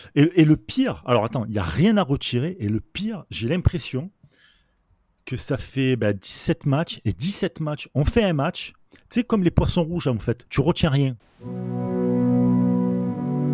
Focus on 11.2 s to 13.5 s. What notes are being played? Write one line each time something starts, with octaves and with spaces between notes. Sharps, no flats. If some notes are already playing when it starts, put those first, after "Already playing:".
B2 F#3 B3
D3 F#3 B3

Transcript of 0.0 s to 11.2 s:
Et, et le pire, alors attends, il y a rien à retirer, et le pire, j'ai l'impression que ça fait bah, 17 matchs, et 17 matchs, on fait un match, tu sais, comme les poissons rouges en fait, tu retiens rien.